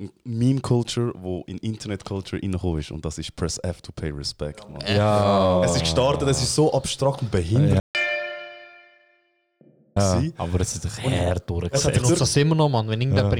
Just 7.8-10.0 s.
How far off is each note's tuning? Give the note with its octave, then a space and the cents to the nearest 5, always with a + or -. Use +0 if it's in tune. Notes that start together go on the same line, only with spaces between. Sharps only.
F4 +0 D5 +15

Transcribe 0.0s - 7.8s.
Meme-Culture, wo in Internet-Culture reingekommen ist. Und das ist Press F to pay respect. Man. ja. Es ist gestartet, es ist so abstrakt und behindert.